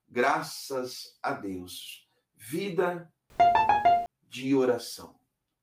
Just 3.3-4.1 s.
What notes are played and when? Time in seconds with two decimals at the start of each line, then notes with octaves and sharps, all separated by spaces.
3.40 F5
3.55 A5
3.69 G#5
3.85 F5